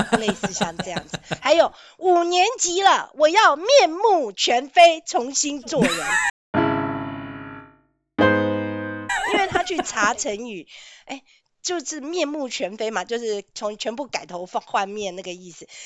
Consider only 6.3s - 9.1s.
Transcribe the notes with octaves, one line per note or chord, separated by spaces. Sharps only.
G#1 C#3 E4
G#2 B3 C5 C6